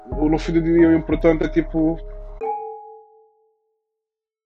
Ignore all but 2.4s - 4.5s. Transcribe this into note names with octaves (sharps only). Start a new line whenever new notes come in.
A4 G5 G#5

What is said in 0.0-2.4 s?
no fim do dia o importante é tipo